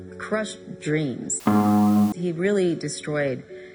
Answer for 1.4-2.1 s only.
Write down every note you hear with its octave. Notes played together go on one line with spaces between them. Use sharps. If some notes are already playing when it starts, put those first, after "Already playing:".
G#2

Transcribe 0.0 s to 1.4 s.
crushed dreams.